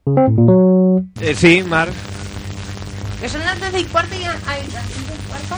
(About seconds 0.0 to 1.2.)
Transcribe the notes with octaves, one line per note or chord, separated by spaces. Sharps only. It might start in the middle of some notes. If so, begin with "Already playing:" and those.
C#3
C4
A2
A#2
F#3